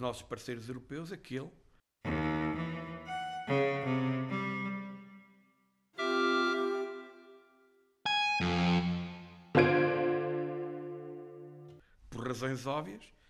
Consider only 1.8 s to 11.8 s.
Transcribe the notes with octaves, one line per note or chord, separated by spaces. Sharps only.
D#2
E3
F#5
C#3
C3
G3
C4 F4 G4 E5 D6 F6
G4
G#5
F2
D3 D4 F4 C5 G#6 D7